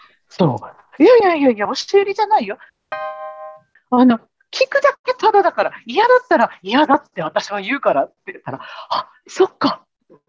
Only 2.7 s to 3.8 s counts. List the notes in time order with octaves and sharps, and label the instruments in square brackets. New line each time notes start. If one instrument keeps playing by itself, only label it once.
[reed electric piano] D#5 G5 C6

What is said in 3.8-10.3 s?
あの、聞くだけただだから、嫌だったら嫌だって私は言うからって言ったら、あ、そっか。